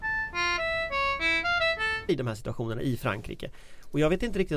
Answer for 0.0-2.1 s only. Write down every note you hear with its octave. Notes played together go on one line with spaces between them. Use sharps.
A5
F4
E5
C#5
E4
F5
E5
A4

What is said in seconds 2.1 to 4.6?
i de här situationerna i Frankrike. Och jag vet inte riktigt